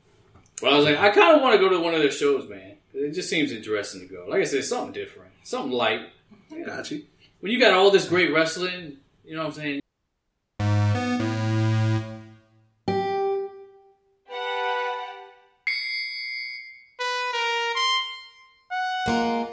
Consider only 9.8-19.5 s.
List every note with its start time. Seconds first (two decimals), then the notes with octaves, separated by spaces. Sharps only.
10.59 G#2
10.95 B3
11.20 A2
12.88 G4
14.31 G4 B4 F#5 A5
15.67 C7 C#7
16.99 B4
17.33 A#4
17.75 C6
18.72 F#5
19.06 G#3 A#3 F4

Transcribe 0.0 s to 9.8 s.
but I was like, I kind of want to go to one of their shows, man. It just seems interesting to go. Like I said, something different, something light. Got you. When you got all this great wrestling, you know what I'm saying.